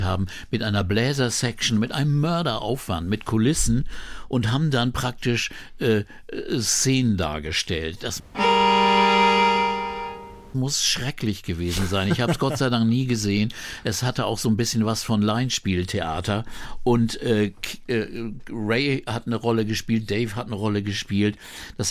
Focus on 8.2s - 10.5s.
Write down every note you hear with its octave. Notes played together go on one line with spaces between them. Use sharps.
G3 G#4 A#4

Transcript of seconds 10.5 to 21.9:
muss schrecklich gewesen sein. Ich habe es Gott sei Dank nie gesehen. Es hatte auch so ein bisschen was von Laienspieltheater. Und äh, äh, Ray hat eine Rolle gespielt, Dave hat eine Rolle gespielt. Das